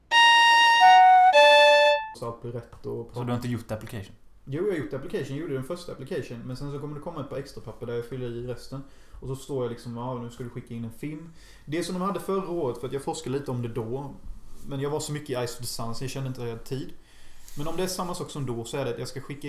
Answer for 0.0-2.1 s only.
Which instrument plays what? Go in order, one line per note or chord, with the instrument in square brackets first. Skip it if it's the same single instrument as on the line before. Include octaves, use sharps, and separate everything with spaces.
[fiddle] A#5
[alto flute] F#5
[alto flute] D5 [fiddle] A5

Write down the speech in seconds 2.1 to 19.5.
så allt blir rätt och... Så du har inte gjort application? Jo, jag har gjort application. Jag gjorde den första application. Men sen så kommer det komma ett par extra papper där jag fyller i resten. Och så står jag liksom, ja nu ska du skicka in en film. Det som de hade förra året, för att jag forskade lite om det då. Men jag var så mycket i Ice of the Sun så jag kände inte att jag hade tid. Men om det är samma sak som då så är det att jag ska skicka